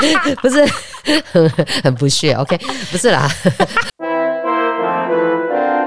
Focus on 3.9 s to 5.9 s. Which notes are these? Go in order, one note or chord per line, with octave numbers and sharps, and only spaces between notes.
E3 C4 E4
A#3 E4 C5
D#3 F3 A3 A#3 C4
E3 F3 A3 B4
C4 D4 F4 F#4 A4 A#4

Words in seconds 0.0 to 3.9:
不是很 很不屑，OK，不是啦，